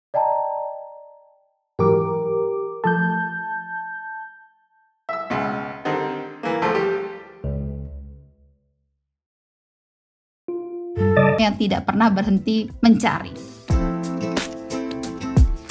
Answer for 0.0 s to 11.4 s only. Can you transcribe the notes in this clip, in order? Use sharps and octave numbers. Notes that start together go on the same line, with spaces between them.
D5 D#5 G5 A5 A#5
G#2 E3 F#3 G4 A#4 D6
F3 A3 A5 G6
E5 E6
C#2 B2
D3 D#3 G3 C4
E3 A#3
D2 F3 A3
G3 G4
C#2
F4
G2 G3 A4
C#3 G3 D5 D#5 A5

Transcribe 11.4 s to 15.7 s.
yang tidak pernah berhenti mencari.